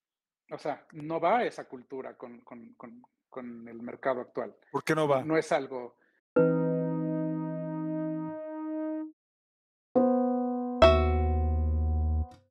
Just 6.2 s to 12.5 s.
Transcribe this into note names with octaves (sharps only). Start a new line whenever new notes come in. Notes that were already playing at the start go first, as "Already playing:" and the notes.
E3 C4 D#4 B4
B3 C5
D#2 F#4 E5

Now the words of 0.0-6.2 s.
o sea, no va esa cultura con, con, con, con, el mercado actual. ¿Por qué no va? No, es algo.